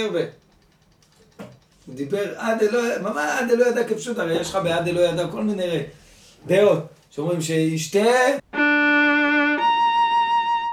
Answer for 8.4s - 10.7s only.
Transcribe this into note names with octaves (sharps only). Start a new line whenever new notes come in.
D4
A#5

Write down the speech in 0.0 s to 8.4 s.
הרבה. הוא דיבר עד אלוה, ממש עד אלוה ידע כפשוט, הרי יש לך בעד אלוה ידע כל מיני דעות, שאומרים שישתה,